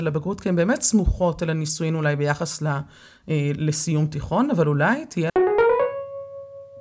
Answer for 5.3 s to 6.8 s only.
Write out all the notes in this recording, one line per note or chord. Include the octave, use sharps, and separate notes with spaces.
F#4
G#4
A#4
B4
C#5